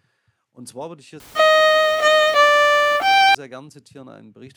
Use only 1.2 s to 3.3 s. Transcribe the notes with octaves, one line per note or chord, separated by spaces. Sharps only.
D#5
D#5
D5
G5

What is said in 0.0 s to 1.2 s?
Und zwar würde ich hier